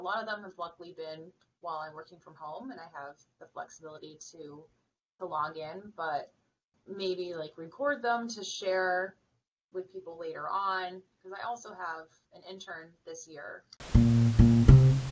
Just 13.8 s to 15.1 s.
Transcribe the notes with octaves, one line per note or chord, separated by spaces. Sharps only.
A#2
A#2
C3